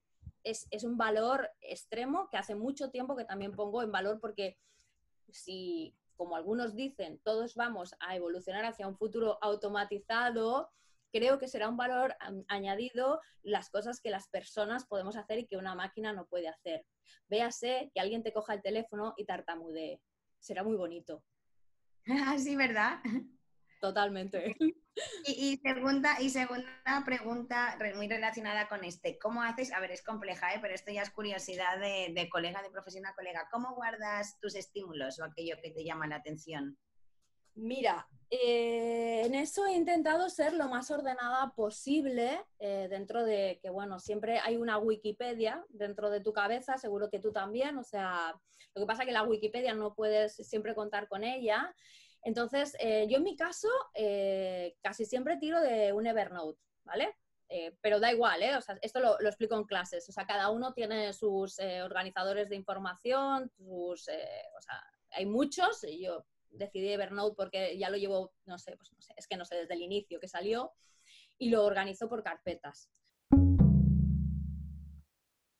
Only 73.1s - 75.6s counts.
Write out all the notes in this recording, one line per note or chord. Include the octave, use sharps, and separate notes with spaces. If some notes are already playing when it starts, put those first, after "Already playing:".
F2 C#4
D2 C#3 E3 G3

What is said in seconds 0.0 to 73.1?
es, un valor extremo que hace mucho tiempo que también pongo en valor porque si, como algunos dicen, todos vamos a evolucionar hacia un futuro automatizado, creo que será un valor añadido las cosas que las personas podemos hacer y que una máquina no puede hacer. Véase que alguien te coja el teléfono y tartamudee. Será muy bonito. Sí, ¿verdad? Totalmente. Y, segunda, y segunda pregunta muy relacionada con este. ¿Cómo haces? A ver, es compleja, ¿eh? pero esto ya es curiosidad de, colega, de profesión a colega. ¿Cómo guardas tus estímulos o aquello que te llama la atención? Mira, eh, en eso he intentado ser lo más ordenada posible eh, dentro de que, bueno, siempre hay una Wikipedia dentro de tu cabeza, seguro que tú también, o sea, lo que pasa es que la Wikipedia no puedes siempre contar con ella. Entonces, eh, yo en mi caso casi siempre tiro de un Evernote, ¿vale? pero da igual, ¿eh? O sea, esto lo, lo, explico en clases. O sea, cada uno tiene sus organizadores de información, sus, o sea, hay muchos, y yo decidí Evernote porque ya lo llevo, no sé, pues no sé, es que no sé, desde el inicio que salió, y lo organizo por carpetas.